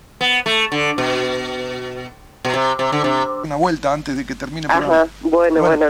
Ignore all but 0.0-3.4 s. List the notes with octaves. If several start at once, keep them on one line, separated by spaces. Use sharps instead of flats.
B3
A3
D3
B2
B2
C3
C3
D3
C3